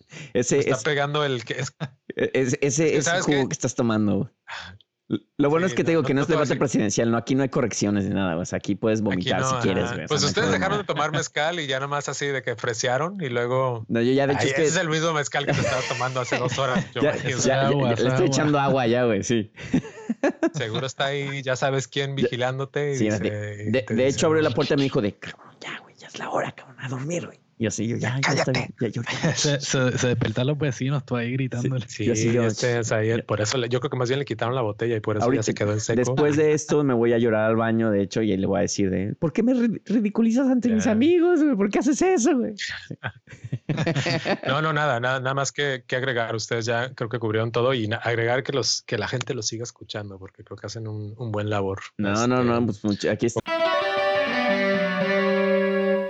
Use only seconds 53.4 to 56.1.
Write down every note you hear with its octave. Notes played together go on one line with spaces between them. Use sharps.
E4 E5
E4
F#4
D5
G4
G4 D5
C#4
A#3
B3
G3
F#3
G3 C#5
D5
C#5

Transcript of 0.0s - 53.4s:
ese, está pegando el que es... Ese, ese jugo que estás tomando. Lo bueno es que te digo que no, es debate presidencial, no, aquí no hay correcciones ni nada, o sea, aquí puedes vomitar si quieres. pues ustedes dejaron de tomar mezcal y ya nomás así de que ofrecieron y luego. No, yo ya de hecho. Ese es el mismo mezcal que te estaba tomando hace dos horas. ya, le estoy echando agua ya, güey, sí. Seguro está ahí, ya sabes quién vigilándote. Y de, hecho, abrió la puerta y me dijo de, ya, güey, ya es la hora, cabrón, a dormir, güey. Y así yo, ya, cállate. Ya, se, se, despertan los vecinos, tú ahí gritándole. Sí, por eso yo creo que más bien le quitaron la botella y por eso ya se quedó en seco. Después de esto me voy a llorar al baño, de hecho, y le voy a decir de, ¿por qué me ridiculizas ante mis amigos? ¿Por qué haces eso, güey? no, no, nada, nada, nada más que, que, agregar. Ustedes ya creo que cubrieron todo y agregar que los que la gente los siga escuchando porque creo que hacen un, un buen labor. No, no, no, este, pues aquí está.